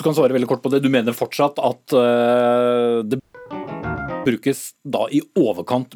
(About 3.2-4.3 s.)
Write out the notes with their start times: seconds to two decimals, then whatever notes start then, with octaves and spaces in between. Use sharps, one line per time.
3.35 B4
3.51 F#3 G3 D4
3.67 E3 G#3 A3 C#4
3.83 A1 D#2 A3 F#4 G4 F5
3.96 C#2 F5
4.08 F3 C4 D#4 D#5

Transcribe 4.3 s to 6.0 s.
brukes da i overkant